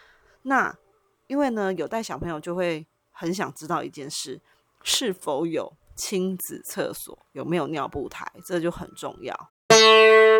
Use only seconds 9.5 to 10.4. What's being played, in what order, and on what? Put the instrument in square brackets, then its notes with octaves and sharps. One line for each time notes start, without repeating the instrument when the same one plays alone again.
[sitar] A3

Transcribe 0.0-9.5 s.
那因为呢，有带小朋友就会很想知道一件事：是否有亲子厕所，有没有尿布台，这就很重要。